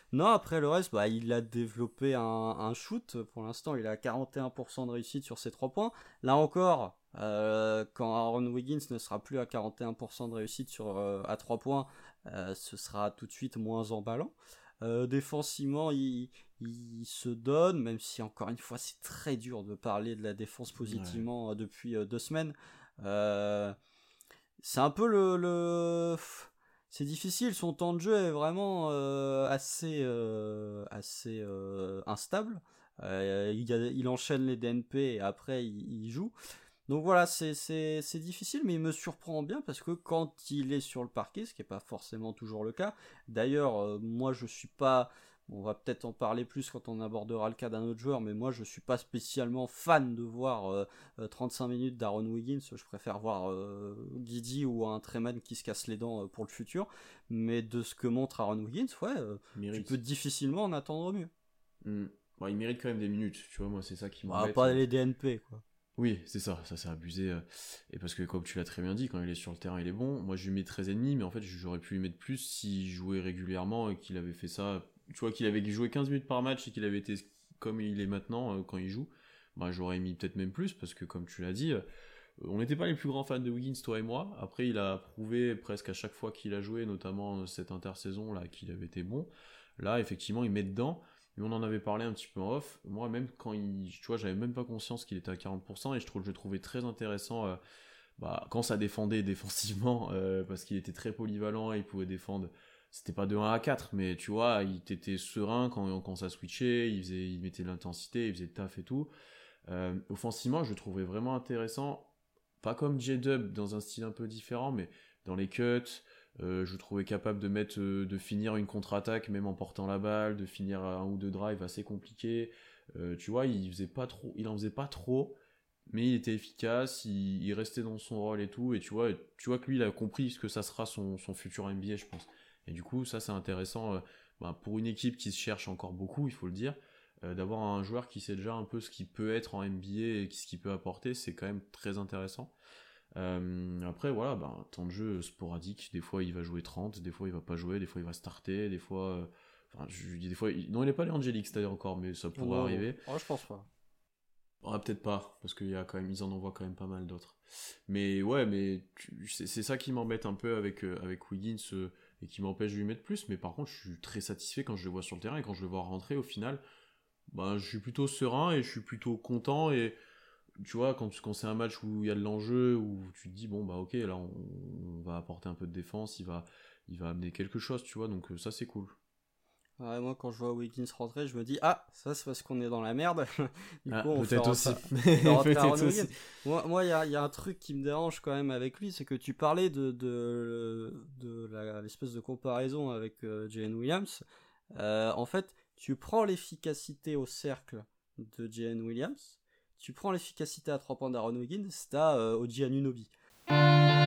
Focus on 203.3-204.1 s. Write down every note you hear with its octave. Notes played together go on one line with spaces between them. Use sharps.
D3 F4
D3